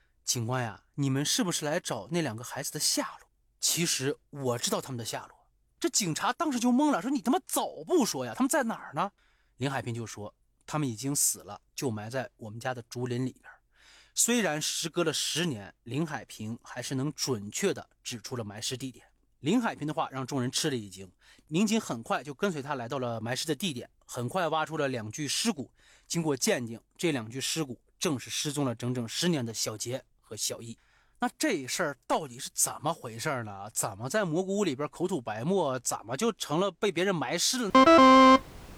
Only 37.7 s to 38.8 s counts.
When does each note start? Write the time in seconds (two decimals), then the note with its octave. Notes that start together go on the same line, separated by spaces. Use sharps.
37.75 C4
37.86 E4
37.98 C4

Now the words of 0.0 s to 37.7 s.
：“警官呀，你们是不是来找那两个孩子的下落？其实我知道他们的下落。”这警察当时就懵了，说：“你他妈早不说呀？他们在哪儿呢？”林海平就说：“他们已经死了，就埋在我们家的竹林里边。”虽然时隔了十年，林海平还是能准确地指出了埋尸地点。林海平的话让众人吃了一惊，民警很快就跟随他来到了埋尸的地点，很快挖出了两具尸骨。经过鉴定，这两具尸骨正是失踪了整整十年的小杰和小易。那这事儿到底是怎么回事呢？怎么在蘑菇屋里边口吐白沫？怎么就成了被别人埋尸了？